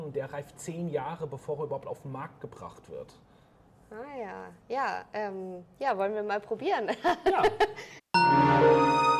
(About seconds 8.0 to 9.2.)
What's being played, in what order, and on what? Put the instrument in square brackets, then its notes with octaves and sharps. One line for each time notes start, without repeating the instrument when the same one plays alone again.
[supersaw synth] D#2 C#3 D4 [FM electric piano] F3 [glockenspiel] A#5 F#6
[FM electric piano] A#4 C5 [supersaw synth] D#6